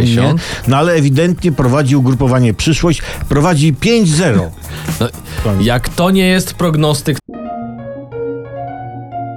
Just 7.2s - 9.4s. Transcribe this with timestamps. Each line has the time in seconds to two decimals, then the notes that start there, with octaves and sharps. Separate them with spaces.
7.28 A#3
7.34 D#5
7.45 A#3 F5
7.62 B2
7.78 B2 C#5
7.96 C#4
8.11 B2 A#4
8.28 C#4
8.45 B2 C#5
8.56 F5
8.62 B2
8.67 F#5
8.78 A#2
8.94 C#4
9.11 A#2 F5